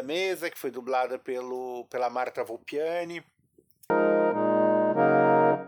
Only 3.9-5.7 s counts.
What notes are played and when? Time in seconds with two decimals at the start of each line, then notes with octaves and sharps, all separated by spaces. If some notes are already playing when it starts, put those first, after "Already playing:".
Already playing: F3 G#3 D#4 A#4
4.30 A#2 G#3 D#4
4.93 C#3 F#3 A#3 D#4 A#4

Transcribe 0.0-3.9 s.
Mesa, que foi dublada pelo, pela Marta Volpiani.